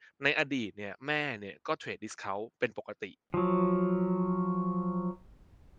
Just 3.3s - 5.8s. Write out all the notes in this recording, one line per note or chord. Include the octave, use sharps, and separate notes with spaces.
F3 F#3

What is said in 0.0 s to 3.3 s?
ในอดีตเนี่ยแม่เนี่ยก็ trade discount เป็นปกติ